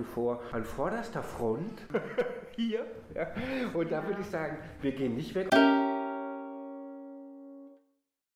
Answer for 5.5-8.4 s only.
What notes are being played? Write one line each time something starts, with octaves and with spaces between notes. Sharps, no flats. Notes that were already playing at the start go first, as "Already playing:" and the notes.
C#4 G4 A#4 E5